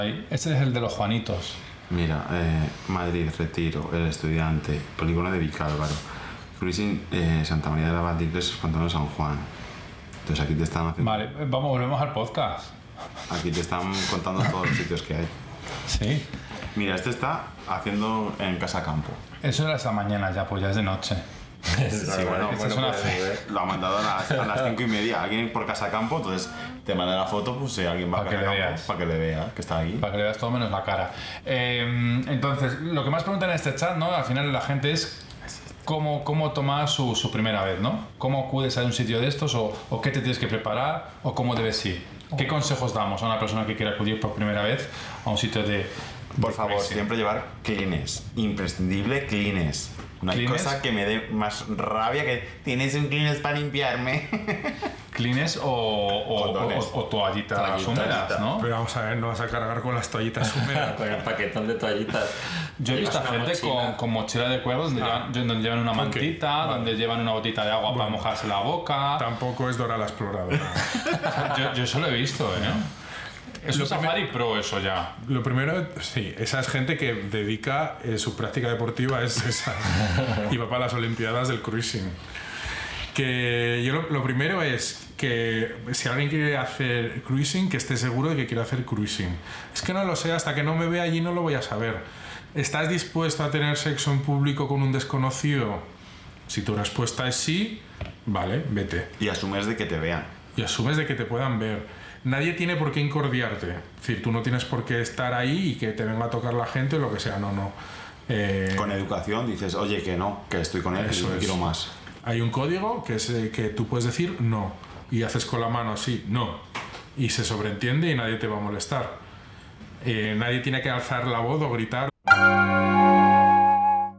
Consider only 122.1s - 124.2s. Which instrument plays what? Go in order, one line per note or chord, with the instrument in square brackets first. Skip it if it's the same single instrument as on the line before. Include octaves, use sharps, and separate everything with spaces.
[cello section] G2 F4 C#5 [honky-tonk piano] G5 F6
[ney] G#5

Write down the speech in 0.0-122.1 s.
ahí. Ese es el de los Juanitos. Mira, eh, Madrid, Retiro, El Estudiante, Polígono de Vicálvaro, Cruising, eh, Santa María de la Abad de Iglesias, Pantano San Juan. Entonces aquí te están haciendo. Vale, vamos, volvemos al podcast. Aquí te están contando todos los sitios que hay. Sí. Mira, este está haciendo en Casa Campo. Eso era esta mañana ya, pues ya es de noche. Sí, bueno, esta es una fe. Lo ha mandado a las, a las cinco y media. Alguien por Casa Campo, entonces te manda la foto, pues si alguien va Pa' a que Casa le veas. para que le vea que está ahí. Para que le veas todo menos la cara. Eh, entonces, lo que más preguntan en este chat, ¿no? Al final la gente es cómo, cómo tomar su, su primera vez, ¿no? ¿Cómo acudes a un sitio de estos? O, o qué te tienes que preparar? ¿O cómo debes ir? ¿Qué consejos damos a una persona que quiere acudir por primera vez a un sitio de... Por de favor, siempre llevar clines. Imprescindible clines. No hay ¿Clines? cosa que me dé más rabia que tienes un clines para limpiarme. ¿Clines o, o, o- o toallitas Toallitas. húmedas, no? Pero vamos a ver, no vas a cargar con las toallitas húmedas. Con el paquetón de toallitas. Yo he visto gente mochila. con, con mochila de cuero donde, Ah. llevan, donde llevan una mantita, vale. donde llevan una botita de agua para Bueno. mojarse la boca. Tampoco es Dora la exploradora. Yo, yo eso lo he visto, ¿eh? Es un Safari Pro eso ya. Lo primero, sí, esa es gente que dedica eh, su práctica deportiva es esa. y va para las Olimpiadas del cruising. Que yo lo, lo primero es que si alguien quiere hacer cruising, que esté seguro de que quiere hacer cruising. Es que no lo sé, hasta que no me vea allí no lo voy a saber. ¿Estás dispuesto a tener sexo en público con un desconocido? Si tu respuesta es sí, vale, vete. Y asumes de que te vean. Y asumes de que te puedan ver. Nadie tiene por qué incordiarte. Es decir, tú no tienes por qué estar ahí y que te venga a tocar la gente o lo que sea. No, no. Eh, Con educación dices, oye, que no, que estoy con él y Eso no es. quiero más. Hay un código que es eh, que tú puedes decir no y haces con la mano así, no. Y se sobreentiende y nadie te va a molestar. Eh, nadie tiene que alzar la voz o gritar